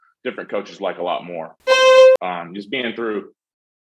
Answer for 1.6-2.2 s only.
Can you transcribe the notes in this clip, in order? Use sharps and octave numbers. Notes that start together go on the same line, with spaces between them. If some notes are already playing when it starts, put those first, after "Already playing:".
C5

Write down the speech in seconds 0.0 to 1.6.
different coaches like a lot more.